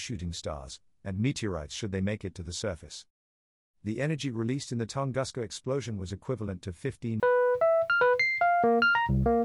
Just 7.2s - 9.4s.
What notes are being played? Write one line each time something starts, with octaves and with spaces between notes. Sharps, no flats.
B4
E5
F6
B4
C7
F5
A#3
F6
A#5
C2
A#3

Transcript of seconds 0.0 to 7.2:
shooting stars, and meteorites should they make it to the surface. The energy released in the Tunguska explosion was equivalent to 15